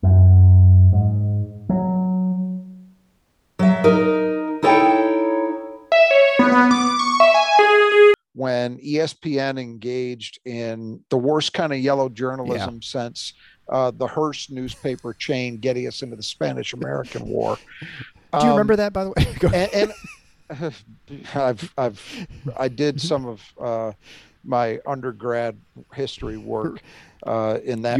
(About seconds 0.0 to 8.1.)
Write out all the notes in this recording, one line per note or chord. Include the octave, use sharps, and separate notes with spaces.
F#2
G#2
F#3
F#3 E5
D#4 A#4
D#4 E4 A4 C#5 F#5 G5
E5
C#5
B3
B3
D6
C#6
E5
G#5
G#4
G#4